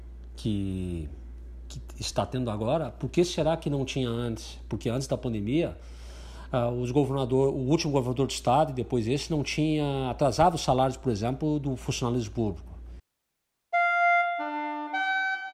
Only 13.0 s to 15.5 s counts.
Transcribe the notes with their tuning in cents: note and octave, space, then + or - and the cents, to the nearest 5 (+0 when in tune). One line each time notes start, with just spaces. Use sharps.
F5 -5
D4 +25
G5 -40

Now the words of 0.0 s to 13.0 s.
que está tendo agora, por que será que não tinha antes? Porque antes da pandemia, uh, os governador, o último governador do estado e depois esse não tinha atrasava os salários, por exemplo, do funcionalismo público.